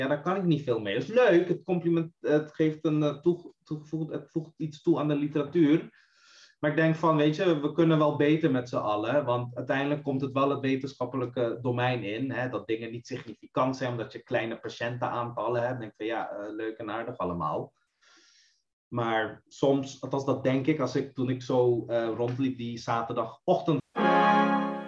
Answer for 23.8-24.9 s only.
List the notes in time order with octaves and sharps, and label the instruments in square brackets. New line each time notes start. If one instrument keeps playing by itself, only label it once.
[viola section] F3 G#3 C#4 G#5